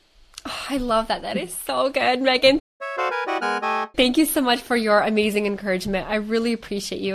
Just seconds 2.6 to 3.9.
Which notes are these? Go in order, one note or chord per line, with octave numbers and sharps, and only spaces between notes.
C#5 E5
F#4 A4 C5 D5 F5
A#4 B4 G#5
E4 F#4 G4 D5 D#5
G#3 B3 A#4 G#5 F6 F#6
A3 G4 A4 D#5 G#5